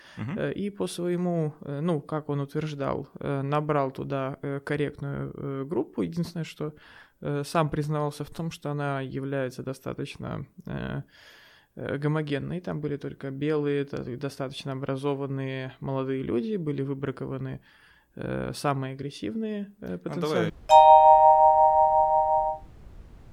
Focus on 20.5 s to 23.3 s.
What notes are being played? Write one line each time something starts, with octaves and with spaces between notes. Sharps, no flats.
D#5 G5 A#5